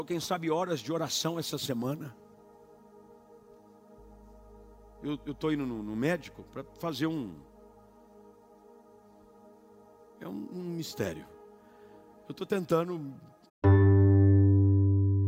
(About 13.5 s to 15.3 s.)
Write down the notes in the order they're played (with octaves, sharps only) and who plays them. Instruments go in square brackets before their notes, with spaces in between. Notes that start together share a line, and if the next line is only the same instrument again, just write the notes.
[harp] G2 A6